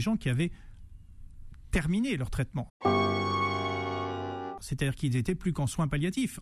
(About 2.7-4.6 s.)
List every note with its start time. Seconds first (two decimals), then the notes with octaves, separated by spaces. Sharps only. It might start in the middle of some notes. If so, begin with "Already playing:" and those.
2.85 G1 F#2 G4 C#6